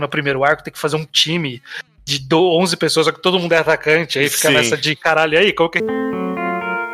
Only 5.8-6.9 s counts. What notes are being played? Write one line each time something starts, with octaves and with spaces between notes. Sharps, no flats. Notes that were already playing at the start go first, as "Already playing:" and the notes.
Already playing: A3
C4
F#3
F4
A#4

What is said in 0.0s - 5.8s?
no primeiro arco, tem que fazer um time de do- 11 pessoas, só que todo mundo é atacante. Aí fica Sim. nessa de caralho, aí, como que a